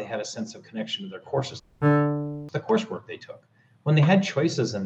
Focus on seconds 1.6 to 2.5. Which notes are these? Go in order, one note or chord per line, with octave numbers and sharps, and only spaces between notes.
D3